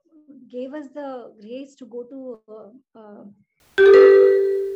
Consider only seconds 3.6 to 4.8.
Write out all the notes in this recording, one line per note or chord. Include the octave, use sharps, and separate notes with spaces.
G4
A4
B4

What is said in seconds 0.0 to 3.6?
gave us the grace to go to uh, uh,